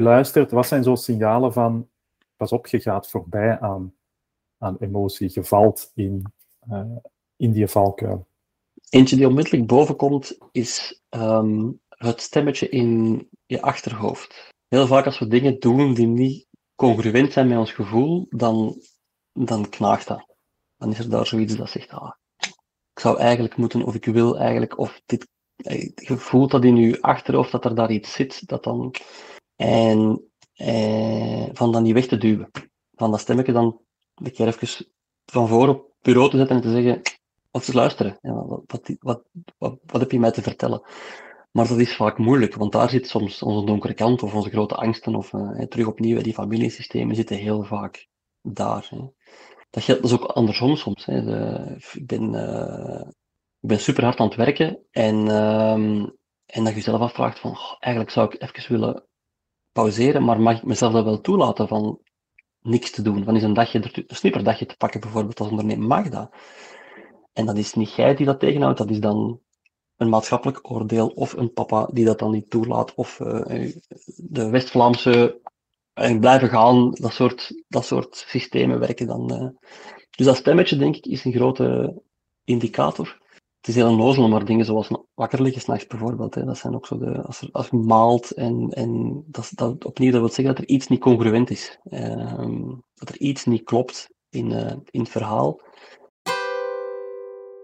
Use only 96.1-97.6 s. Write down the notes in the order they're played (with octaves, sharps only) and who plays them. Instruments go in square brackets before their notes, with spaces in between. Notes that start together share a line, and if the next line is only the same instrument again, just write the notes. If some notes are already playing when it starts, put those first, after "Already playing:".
[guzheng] G4 B4 C5